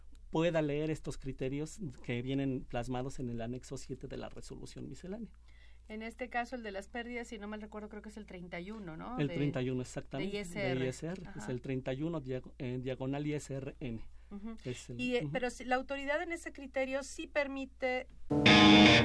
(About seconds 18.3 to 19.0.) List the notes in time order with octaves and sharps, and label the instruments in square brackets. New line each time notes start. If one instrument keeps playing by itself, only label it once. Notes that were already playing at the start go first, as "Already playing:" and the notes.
Already playing: [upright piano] F1 D3
[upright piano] D#2 [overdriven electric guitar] G#2
[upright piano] F1
[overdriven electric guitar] A#2